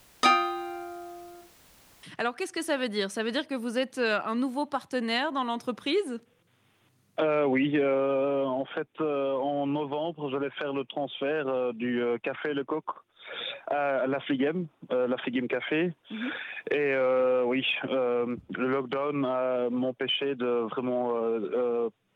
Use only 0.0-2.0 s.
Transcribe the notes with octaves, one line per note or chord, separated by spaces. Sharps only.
F4 G5 D#6